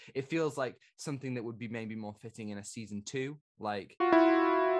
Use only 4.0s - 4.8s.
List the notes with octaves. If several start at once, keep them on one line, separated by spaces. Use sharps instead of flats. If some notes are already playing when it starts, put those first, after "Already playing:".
Already playing: F4 F#4
E4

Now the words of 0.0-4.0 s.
It feels like something that would be maybe more fitting in a season two like